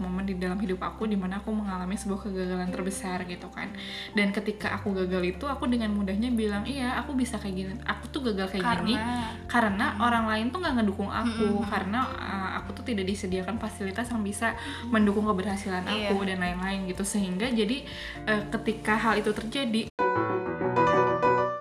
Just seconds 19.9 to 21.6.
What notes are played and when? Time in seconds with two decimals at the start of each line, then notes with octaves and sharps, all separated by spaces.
19.99 F#3 B4
20.15 A2
20.30 F#3
20.46 E2
20.61 B2 F#3
20.76 E2 B4
20.87 D5
20.93 B2 F#3 B4
21.07 E2 D5
21.23 B2 F#3 B4
21.38 D5